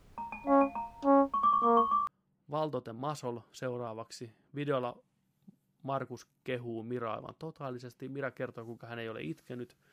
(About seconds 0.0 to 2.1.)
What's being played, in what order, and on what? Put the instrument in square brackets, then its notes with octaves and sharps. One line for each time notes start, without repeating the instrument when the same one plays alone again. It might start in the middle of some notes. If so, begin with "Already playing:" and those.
[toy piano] A#5
A5
[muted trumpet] C#4 [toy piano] F5
[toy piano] A5
A#5
[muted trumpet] C#4
[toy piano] C#6
D6
C#6
[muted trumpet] A#3 [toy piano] D6
[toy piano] C#6
D6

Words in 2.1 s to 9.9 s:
Valtoten Masol seuraavaksi. Videolla Markus kehuu Mira aivan totaalisesti. Mira kertoo, kuinka hän ei ole itkenyt